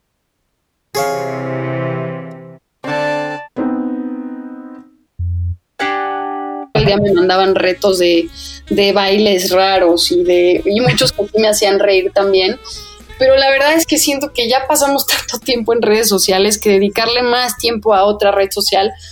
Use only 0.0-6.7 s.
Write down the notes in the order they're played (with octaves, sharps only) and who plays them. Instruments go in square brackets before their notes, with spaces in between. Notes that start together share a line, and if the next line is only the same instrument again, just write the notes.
[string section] C3 E3 [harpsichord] G#4 C#5 F5
[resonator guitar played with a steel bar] D3 C4 [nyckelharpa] D5 A5
[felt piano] B3 C4 D#4
[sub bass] F2
[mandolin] D4 G4 F#5 G#5